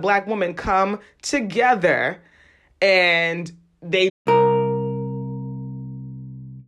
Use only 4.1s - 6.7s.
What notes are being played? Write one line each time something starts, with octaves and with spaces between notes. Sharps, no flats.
C2 A#4